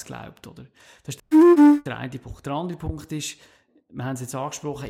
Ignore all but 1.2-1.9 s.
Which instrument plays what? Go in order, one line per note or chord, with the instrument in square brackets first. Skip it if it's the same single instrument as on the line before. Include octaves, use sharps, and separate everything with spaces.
[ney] D#4
F4
D4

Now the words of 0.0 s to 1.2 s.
glaubt, oder? Das ist